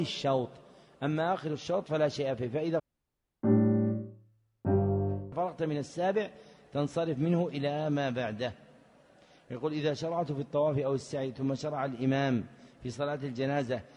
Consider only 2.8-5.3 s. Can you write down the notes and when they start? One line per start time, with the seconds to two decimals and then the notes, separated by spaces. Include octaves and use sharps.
3.43 A2 G3 D4
4.65 G1 G2 G3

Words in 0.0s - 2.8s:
الشوط. أما آخر الشوط فلا شيء فيه. فإذا